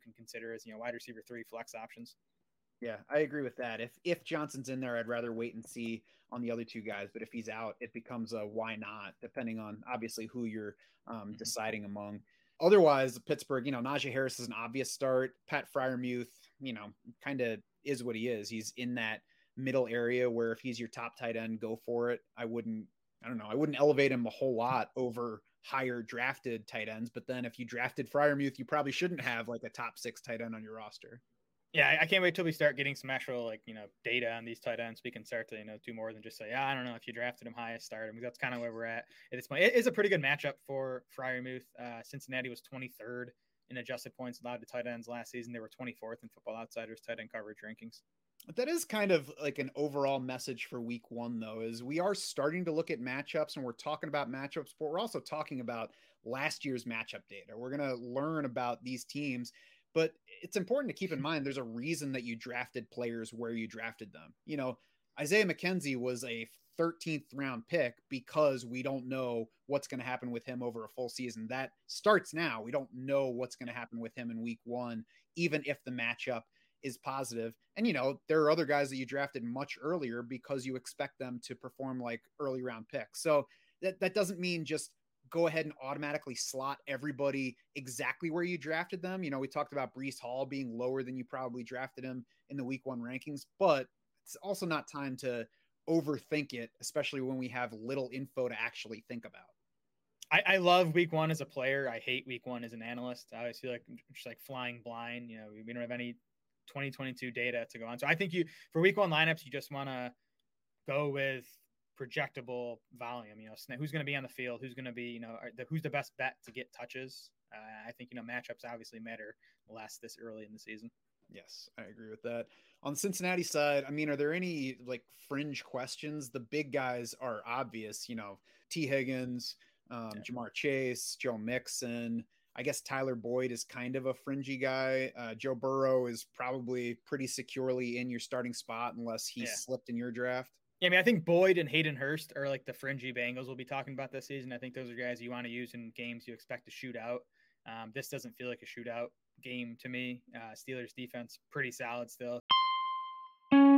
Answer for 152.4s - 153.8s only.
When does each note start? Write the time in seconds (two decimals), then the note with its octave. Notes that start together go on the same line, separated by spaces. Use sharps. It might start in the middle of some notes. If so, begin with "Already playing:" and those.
152.51 C6
153.52 C#4